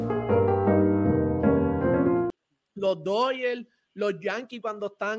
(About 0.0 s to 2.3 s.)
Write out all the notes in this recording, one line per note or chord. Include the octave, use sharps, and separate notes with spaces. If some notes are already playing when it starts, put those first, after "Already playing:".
Already playing: A#1 A#2
G#4
G2 G3 A#3 A#4
G4
G2 G3 A#3 D#4
F1 D#2 D#3 G3
F1 D#2 D#3 G3 C#4
C2 A#2 F3 C4
C#4
F4